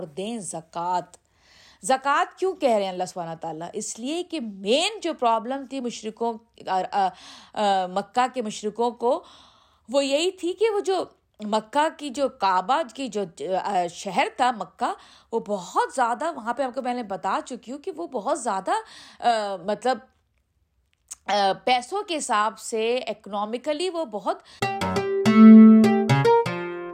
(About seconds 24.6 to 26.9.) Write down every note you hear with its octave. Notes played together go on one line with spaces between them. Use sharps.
G4
F#2
G4
A3
G4
C#3
A#4
F3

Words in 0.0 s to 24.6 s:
دیں زکوٰۃ۔ زکوٰۃ کیوں کہہ رہے ہیں اللہ سبحانہ تعالیٰ اس لیے کہ مین جو پرابلم تھی مشرقوں مکہ کے مشرقوں کو، وہ یہی تھی کہ وہ جو مکہ کی جو کعبہ کی جو شہر تھا مکہ، وہ بہت زیادہ وہاں پہ آپ کو میں نے بتا چکی ہوں کہ وہ بہت زیادہ مطلب پیسوں کے حساب سے اکنامیکلی وہ بہت